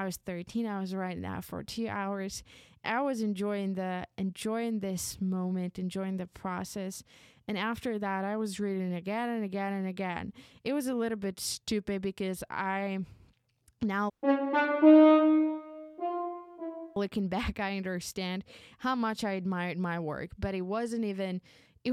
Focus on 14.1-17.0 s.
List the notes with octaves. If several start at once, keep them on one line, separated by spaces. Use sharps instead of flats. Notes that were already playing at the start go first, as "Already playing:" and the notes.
C#4
D4
D#4
F4
E4